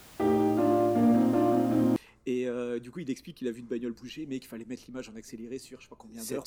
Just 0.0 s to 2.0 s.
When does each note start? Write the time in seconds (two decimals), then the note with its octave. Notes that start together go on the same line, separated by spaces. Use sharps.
0.20 A2 D#4 G4
0.57 A2 D4 F4
0.95 A#2 A#3 D4
1.14 C4 D#4
1.33 A#2 D4 F4
1.52 C4 D#4
1.71 A#2 C4 D#4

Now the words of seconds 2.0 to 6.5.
Et euh, du coup, il explique qu'il a vu une bagnole bouger, mais qu'il fallait mettre l'image en accéléré sur je sais pas combien d'heures.